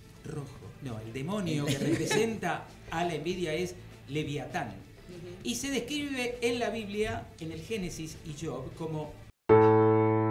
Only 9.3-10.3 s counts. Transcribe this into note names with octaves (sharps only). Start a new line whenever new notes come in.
A2 A4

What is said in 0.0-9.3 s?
rojo, no, el demonio que representa a la envidia es Leviatán. Y se describe en la Biblia, en el Génesis y Job, como